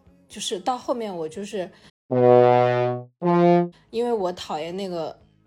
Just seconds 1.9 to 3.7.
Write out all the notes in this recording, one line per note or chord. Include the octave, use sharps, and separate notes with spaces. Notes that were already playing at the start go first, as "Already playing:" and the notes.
B2
F3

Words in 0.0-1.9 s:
就是到后面我就是